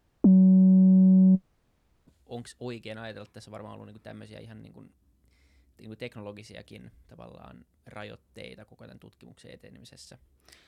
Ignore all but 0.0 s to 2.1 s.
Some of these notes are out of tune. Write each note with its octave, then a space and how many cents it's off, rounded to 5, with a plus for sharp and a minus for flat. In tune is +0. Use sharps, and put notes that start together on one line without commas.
F#3 +25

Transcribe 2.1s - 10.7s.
onko oikein ajatella, että tässä varmaan ollut niin kuin tämmöisiä ihan niin kuin niin kuin teknologisiakin tavallaan rajoitteita koko tämän tutkimuksen etenemisessä.